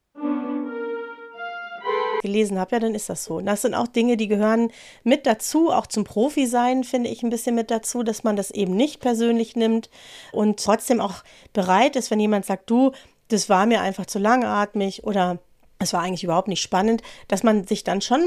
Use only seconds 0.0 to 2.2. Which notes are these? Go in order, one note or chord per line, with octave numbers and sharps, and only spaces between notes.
B3 C#4 D4
A#4
F5
G#4 A4 B4 G5 B5 C6